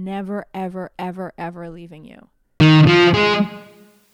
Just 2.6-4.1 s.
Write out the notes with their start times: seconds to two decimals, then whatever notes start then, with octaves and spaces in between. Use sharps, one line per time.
2.61 D#3
2.87 F3
3.14 G#3